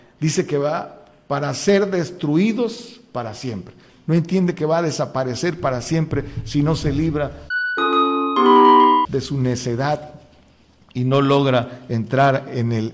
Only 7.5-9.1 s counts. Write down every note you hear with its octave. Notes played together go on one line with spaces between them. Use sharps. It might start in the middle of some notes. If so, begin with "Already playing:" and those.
Already playing: F#6
C#4 F4 A4 D#6
D#6
B3 D#4 G4 C6
B5
A#5
B5
C6